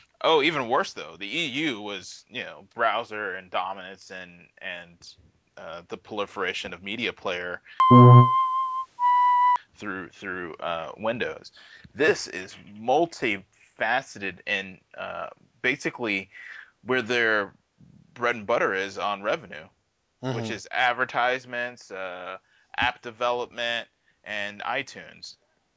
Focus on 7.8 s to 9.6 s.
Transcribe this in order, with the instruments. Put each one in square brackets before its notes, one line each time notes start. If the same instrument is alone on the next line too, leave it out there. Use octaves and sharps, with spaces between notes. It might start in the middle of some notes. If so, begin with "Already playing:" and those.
Already playing: [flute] C6
[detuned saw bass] B2
[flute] B5